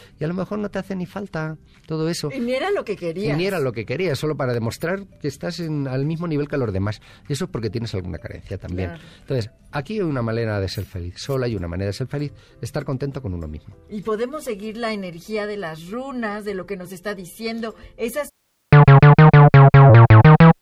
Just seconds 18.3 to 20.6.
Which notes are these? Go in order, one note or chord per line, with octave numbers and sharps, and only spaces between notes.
D3
C#3
D3
D#3
D3
C#3
C#3
A2
A#2
A2
D#3
E3